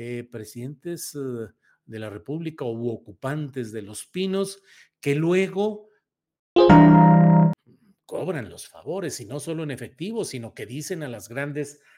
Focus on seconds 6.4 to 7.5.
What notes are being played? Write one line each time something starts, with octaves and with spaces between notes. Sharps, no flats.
F4 G#4 C5
E3 G3 D4 F5 A#5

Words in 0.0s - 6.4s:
presidentes de la República u ocupantes de los pinos que luego